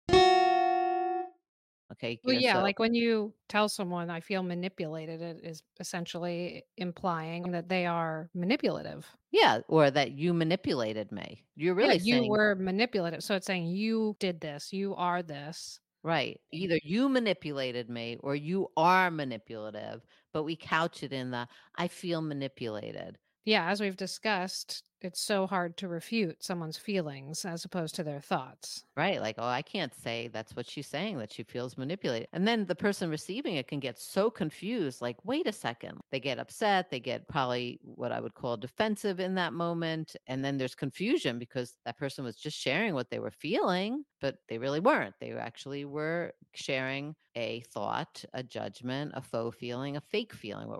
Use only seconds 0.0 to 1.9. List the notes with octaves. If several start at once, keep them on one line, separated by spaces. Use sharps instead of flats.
F4 F#4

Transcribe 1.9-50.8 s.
Okay. Well, Kira? yeah, So- like when you tell someone I feel manipulated, it is essentially implying that they are manipulative. yeah, or that you manipulated me. You're really yeah, you were manipulative. So it's saying you did this, you are this. right. Either you manipulated me or you are manipulative, but we couch it in the I feel manipulated. Yeah, as we've discussed, it's so hard to refute someone's feelings as opposed to their thoughts. Right. Like, oh, I can't say that's what she's saying, that she feels manipulated. And then the person receiving it can get so confused, like, wait a second. They get upset. They get probably what I would call defensive in that moment. And then there's confusion because that person was just sharing what they were feeling, but they really weren't. They actually were sharing a thought, a judgment, a faux feeling, a fake feeling, what